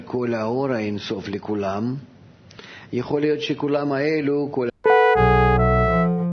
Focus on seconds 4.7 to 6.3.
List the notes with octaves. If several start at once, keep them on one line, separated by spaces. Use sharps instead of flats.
A4 B4 F#5
B1 G#4
E5
F3